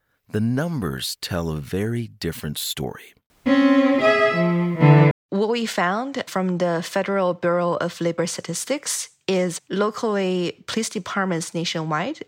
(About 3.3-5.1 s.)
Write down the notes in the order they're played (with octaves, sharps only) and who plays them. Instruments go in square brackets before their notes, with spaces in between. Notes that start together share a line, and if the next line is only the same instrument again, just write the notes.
[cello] C4 C#4
G#4 E5
F3
D3 E3